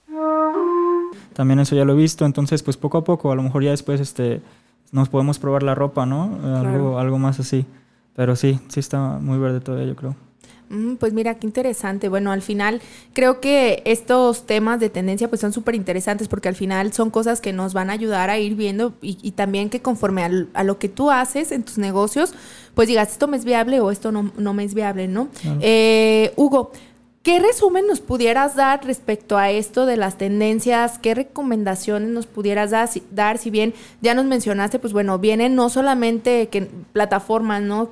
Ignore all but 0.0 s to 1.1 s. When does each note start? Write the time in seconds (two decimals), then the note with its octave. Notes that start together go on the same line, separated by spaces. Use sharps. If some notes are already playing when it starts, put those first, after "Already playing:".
0.09 D#4
0.55 G4
0.58 F4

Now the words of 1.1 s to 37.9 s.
También eso ya lo he visto, entonces pues poco a poco, a lo mejor ya después este, nos podemos probar la ropa, ¿no? Algo, algo más así. Pero sí, sí está muy verde todavía, yo creo. Mm, pues mira, qué interesante. Bueno, al final creo que estos temas de tendencia pues son súper interesantes porque al final son cosas que nos van a ayudar a ir viendo y, también que conforme a, lo que tú haces en tus negocios, pues digas, esto me es viable o esto no, no me es viable, ¿no? Eh, Hugo, ¿Qué resumen nos pudieras dar respecto a esto de las tendencias? ¿Qué recomendaciones nos pudieras dar? Si bien ya nos mencionaste, pues bueno, vienen no solamente que plataformas, ¿no?